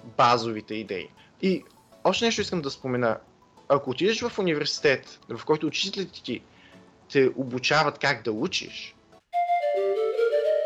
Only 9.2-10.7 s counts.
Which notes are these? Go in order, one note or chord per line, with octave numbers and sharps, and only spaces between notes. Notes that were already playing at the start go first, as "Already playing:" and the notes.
F5
F5
D5
G4
A4
C5
A#4
D5
D#5